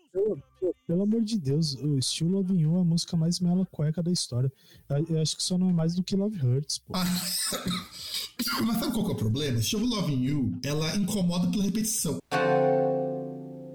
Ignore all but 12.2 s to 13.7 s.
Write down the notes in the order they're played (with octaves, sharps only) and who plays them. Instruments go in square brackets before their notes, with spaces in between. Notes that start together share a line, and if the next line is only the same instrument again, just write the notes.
[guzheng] D3 F3 C4 F#4 G4 A4